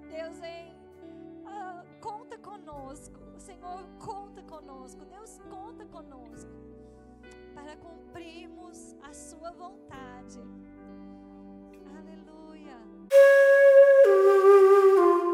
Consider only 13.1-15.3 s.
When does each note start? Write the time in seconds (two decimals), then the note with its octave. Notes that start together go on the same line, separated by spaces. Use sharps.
13.12 C#5
14.05 G4
14.97 F4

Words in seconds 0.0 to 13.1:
Deus vem, ah, conta conosco. O Senhor conta conosco. Deus conta conosco para cumprirmos a Sua vontade. Aleluia.